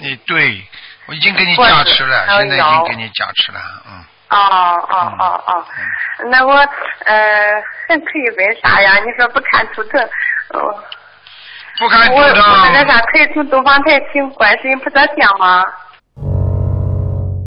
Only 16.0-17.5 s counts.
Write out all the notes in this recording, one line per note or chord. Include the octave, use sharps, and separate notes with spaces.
F#1 B1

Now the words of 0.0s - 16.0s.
你对，我已经给你加持了，现在已经给你加持了，嗯。哦哦哦哦，那我呃还可以问啥呀？你说不看图腾，哦，不看图腾我那腾啥可以从东方台请观世音菩萨像吗？